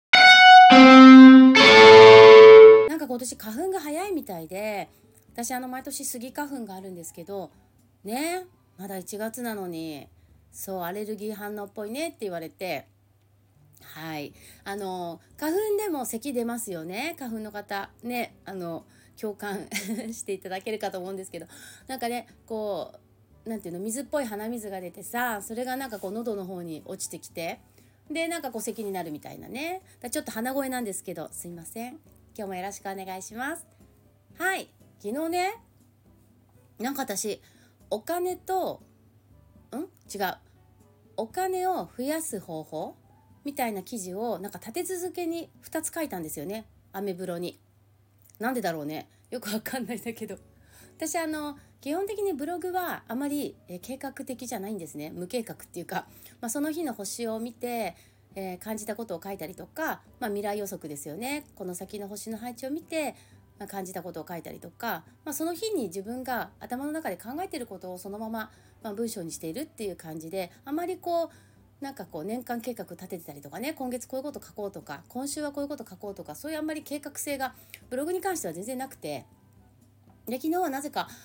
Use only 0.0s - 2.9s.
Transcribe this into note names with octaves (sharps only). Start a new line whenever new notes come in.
F#5
C4
A4 C#5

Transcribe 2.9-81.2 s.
なんか今年花粉が早いみたいで私あの毎年スギ花粉があるんですけど ねまだ1月なのに そうアレルギー反応っぽいねって言われてはい。あの、花粉でも咳出ますよね。花粉の方。ね、あの、共感していただけるかと思うんですけど。なんかね、こう、なんていうの、水っぽい鼻水が出てさ、それがなんかこう喉の方に落ちてきて、で、なんかこう咳になるみたいなね。ちょっと鼻声なんですけど、すいません。今日もよろしくお願いします。はい。昨日ね、なんか私、お金と、ん？違う。お金を増やす方法？みたいな記事をなんか立て続けに2つ書いたんですよね。アメブロに。なんでだろうね？よくわかんないんだけど。私あの基本的にブログはあまり、え計画的じゃないんですね。無計画っていうか、まあ、その日の星を見て、えー、感じたことを書いたりとか、まあ、未来予測ですよね。この先の星の配置を見て、まあ、感じたことを書いたりとか、まあ、その日に自分が頭の中で考えてることをそのまま、まあ、文章にしているっていう感じであまりこうなんかこう年間計画立ててたりとかね今月こういうこと書こうとか今週はこういうこと書こうとかそういうあんまり計画性がブログに関しては全然なくてで昨日はなぜか